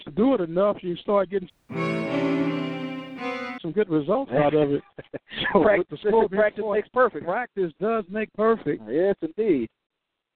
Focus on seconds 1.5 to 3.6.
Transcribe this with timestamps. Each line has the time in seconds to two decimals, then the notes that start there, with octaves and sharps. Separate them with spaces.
1.73 C3 E3 A3 C#5
2.06 C3 E3 C#4 D4
2.48 C4
3.18 B3 C4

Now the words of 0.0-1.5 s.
to do it enough, you start getting